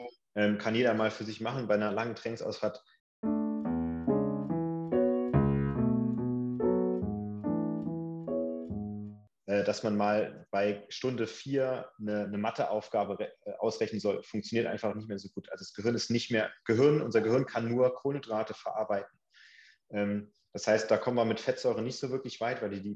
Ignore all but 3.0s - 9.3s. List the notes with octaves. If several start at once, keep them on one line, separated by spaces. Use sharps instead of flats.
A3 D4
E2
C#3 G#3 D4
E3
B3 F#4 C#5
C#2
B2 A3
B2
F#3 B3 F#4 A4
G#2
E3 A3 D4
E3
B3 E4 G#4 C#5
G#2